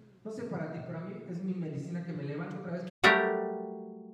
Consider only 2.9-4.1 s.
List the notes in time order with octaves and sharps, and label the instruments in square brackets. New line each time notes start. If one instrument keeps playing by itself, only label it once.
[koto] F#3 G3 A3 G4 A#4